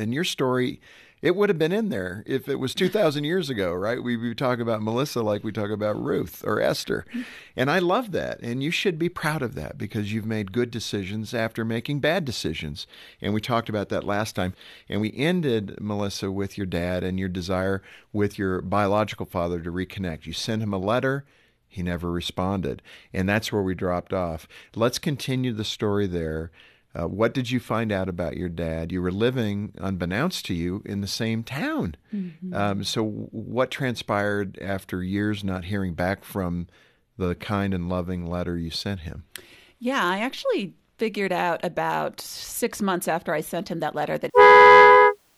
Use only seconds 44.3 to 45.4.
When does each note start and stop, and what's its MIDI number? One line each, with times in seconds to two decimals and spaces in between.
44.35 45.07 68
44.35 45.07 71
44.35 45.07 83